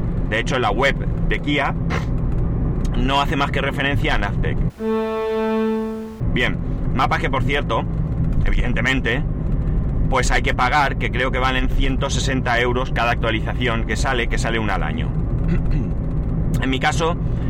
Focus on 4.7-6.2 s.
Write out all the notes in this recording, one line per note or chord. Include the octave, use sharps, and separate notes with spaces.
A3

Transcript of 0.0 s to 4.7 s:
De hecho, la web de Kia no hace más que referencia a Navtec.